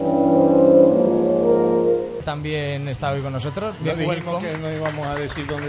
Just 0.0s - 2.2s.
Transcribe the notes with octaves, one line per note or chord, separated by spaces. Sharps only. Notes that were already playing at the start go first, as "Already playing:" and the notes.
Already playing: G2 E3 G3 C#4
C5
G#2 F3 A#3 C#5
A#4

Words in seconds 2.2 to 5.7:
también está hoy con nosotros. No Bien, dijimos welcome. que no íbamos a decir dónde